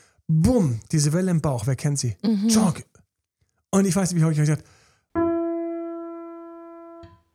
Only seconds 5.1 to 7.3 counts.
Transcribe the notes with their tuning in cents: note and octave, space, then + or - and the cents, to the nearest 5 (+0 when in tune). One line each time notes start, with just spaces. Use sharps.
E4 +30